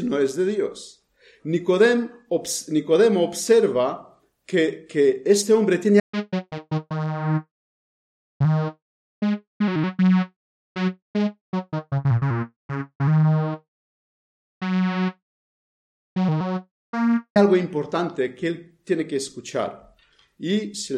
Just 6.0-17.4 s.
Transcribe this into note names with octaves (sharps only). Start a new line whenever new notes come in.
G#3
F#3
D#3
D#3
D#3
C#3
D#3
G#3
G#3
F#3
D#3
F#3
F#3
F#3
G#3
F#3
D#3
C#3
C#3
A#2
C#3
A#2
C#3
C#3
D#3
F#3
F#3
D#3
F#3
A#3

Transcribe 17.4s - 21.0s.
algo importante que él tiene que escuchar y se